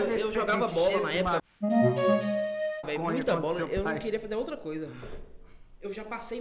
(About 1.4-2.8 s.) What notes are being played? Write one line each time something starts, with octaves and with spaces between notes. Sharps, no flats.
G#3
A#3 D#5
B2
C#5
G#3
D#5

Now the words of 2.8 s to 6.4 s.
velho, muita bola. Eu não queria fazer outra coisa. Eu já passei